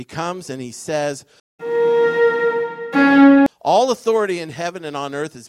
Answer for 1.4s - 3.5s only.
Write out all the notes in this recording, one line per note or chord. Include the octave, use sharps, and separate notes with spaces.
A#4
C#4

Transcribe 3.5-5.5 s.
All authority in heaven and on earth has